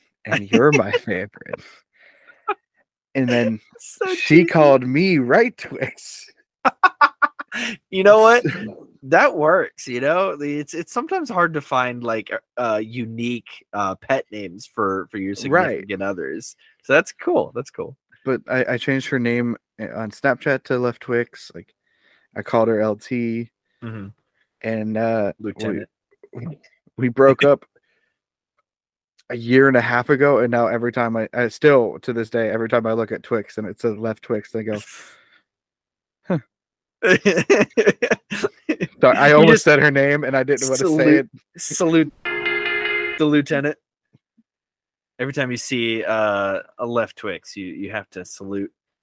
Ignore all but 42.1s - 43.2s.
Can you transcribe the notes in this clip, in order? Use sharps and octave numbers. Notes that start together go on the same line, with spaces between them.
C3 D#3 G#3 F4 G#4
F4 G#4
F4 G#4
F#4
F4 G#4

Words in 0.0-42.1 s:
and you're my favorite." And then So she called me right Twix. You know what? that works you know it's it's sometimes hard to find like uh unique uh pet names for for your Right. significant others so that's cool that's cool But I, I changed her name uh, on Snapchat to Left Twix. Like, I called her LT, and uh, we- lieutenant we broke up a year and a half ago and now every time I, I still to this day every time i look at twix and it says left twix i go sorry, i You almost just said her name and i didn't want to say salute- it. salute